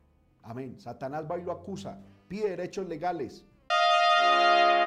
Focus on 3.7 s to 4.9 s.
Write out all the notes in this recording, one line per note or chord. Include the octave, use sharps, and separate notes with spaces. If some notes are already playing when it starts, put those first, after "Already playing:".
Already playing: D#5 F5
G#3 C#4 F4